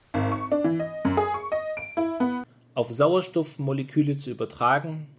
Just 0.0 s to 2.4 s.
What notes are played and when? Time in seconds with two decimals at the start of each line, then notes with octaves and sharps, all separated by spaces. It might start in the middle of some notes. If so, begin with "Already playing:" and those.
0.14 G#1
0.32 C#6
0.52 D4
0.64 E3
0.80 D#5
1.05 F#2
1.17 G#4
1.34 C#6
1.52 D#5
1.77 D7
1.97 E4
2.20 B3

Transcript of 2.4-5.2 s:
auf Sauerstoffmoleküle zu übertragen